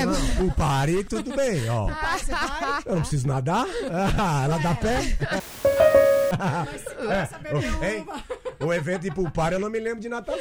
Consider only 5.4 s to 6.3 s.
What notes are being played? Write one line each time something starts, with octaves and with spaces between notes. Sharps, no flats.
C#5
D#5
C#5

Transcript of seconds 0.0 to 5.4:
Não, o pare, tudo bem, ó. Você vai? Eu não preciso nadar? Ah, ela dá pé?